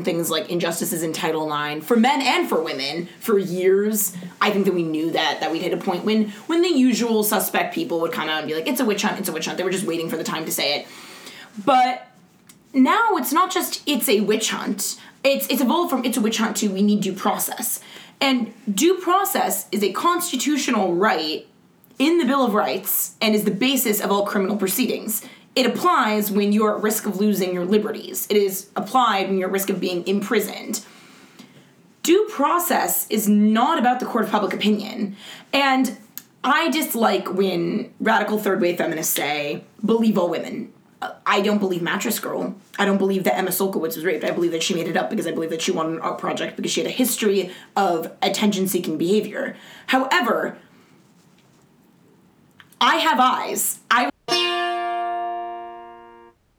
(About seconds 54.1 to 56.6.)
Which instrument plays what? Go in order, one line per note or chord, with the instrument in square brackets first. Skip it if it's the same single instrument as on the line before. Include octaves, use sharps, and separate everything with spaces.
[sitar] A#3 F4